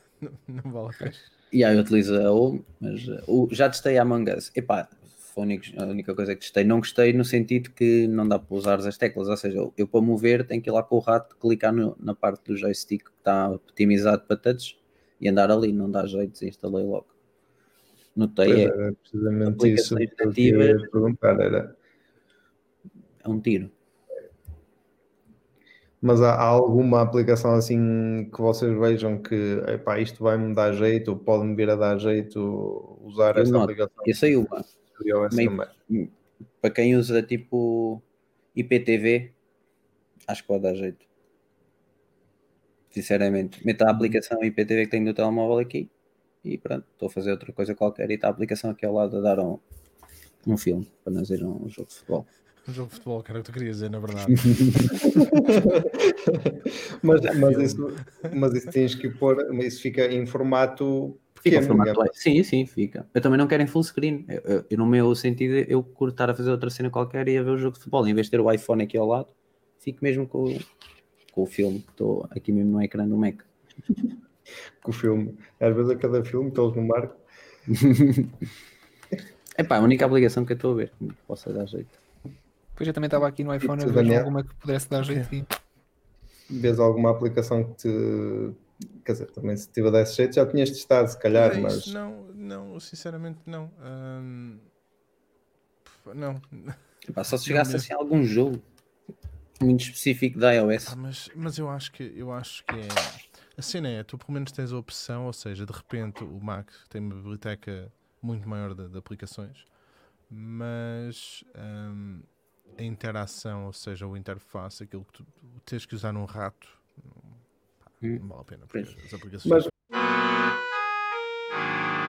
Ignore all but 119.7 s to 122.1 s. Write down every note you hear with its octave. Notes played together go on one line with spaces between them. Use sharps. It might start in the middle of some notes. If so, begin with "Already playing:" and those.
A#2 F#3 B3 B4
G#4
A#4
G#2 D#3 F#3 A#3 D4 G#4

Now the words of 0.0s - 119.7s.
não, não vale a pena. E aí eu utilizo a Home, mas uh, o- já testei a Among Us. Epá, foi a única, coisa que testei. Não gostei no sentido que não dá para usar as teclas. Ou seja, eu, eu para mover tenho que ir lá com o rato, clicar no- na parte do joystick que está otimizado para touch e andar ali. Não dá jeito, desinstalei logo. Notei, Pois é, era precisamente isso que eu queria perguntar. Era. é um tiro. Mas há, há alguma aplicação assim que vocês vejam que epá, isto vai-me dar jeito, ou pode-me vir a dar jeito usar Eu esta noto. aplicação Eu sei uma. iOS meio- também? para quem usa tipo IPTV, acho que pode dar jeito. Sinceramente, meta a aplicação IPTV que tenho no telemóvel aqui e pronto, estou a fazer outra coisa qualquer e está a aplicação aqui ao lado a dar um, um filme para nós ir a um jogo de futebol. Um jogo de futebol, que era o que tu querias dizer, na verdade. mas, mas, isso, mas isso tens que pôr, mas isso fica em formato Fica em formato. Sim, sim, fica. Eu também não quero em full screen. Eu, eu- eu, no meu sentido, eu curto estar a fazer outra cena qualquer e a ver o jogo de futebol. Em vez de ter o iPhone aqui ao lado, fico mesmo com, o- com o filme estou aqui mesmo no ecrã do Mac. com o filme. Às vezes a cada filme eles não marcam. É pá, a única aplicação que eu estou a ver possa dar jeito. Depois eu também estava aqui no iPhone a ver alguma que pudesse dar jeito Vês alguma aplicação que te. Quer dizer, também se tiver desse jeito já tinhas testado, se calhar, É mas. não, não, sinceramente não. Ahm, não. Epá, só se chegasse assim a algum jogo muito específico da iOS. Ah, mas, mas eu acho que eu acho que é. A cena é, tu pelo menos tens a opção, ou seja, de repente o Mac tem uma biblioteca muito maior de, de aplicações, mas hum, a interação, ou seja, o interface, aquilo que tu, tens que usar num rato, Hum. não vale a pena, Mas,